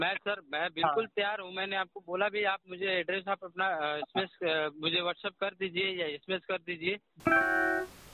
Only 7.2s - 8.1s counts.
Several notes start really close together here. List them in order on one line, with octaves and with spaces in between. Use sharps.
E4 G5 C#5 F#4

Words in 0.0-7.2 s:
मैं सर मैं बिल्कुल हाँ। तैयार हूँ। मैंने आपको बोला भी आप मुझे एड्रेस आप अपना इसमें मुझे व्हाट्सअप कर दीजिए या इसमें कर दीजिए।